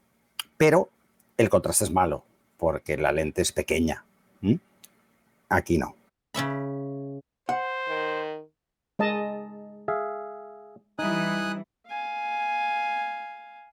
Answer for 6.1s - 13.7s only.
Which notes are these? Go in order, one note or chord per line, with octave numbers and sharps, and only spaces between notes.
C#3 C#4 E5 B5
C5 F#5
D#3
G#3 D#5 A5
G#4 E5 F5
E3 G3 D#4 E4 G#5 D#6 F#6
F5 G#5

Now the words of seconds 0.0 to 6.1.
Pero el contraste es malo, porque la lente es pequeña. Aquí no.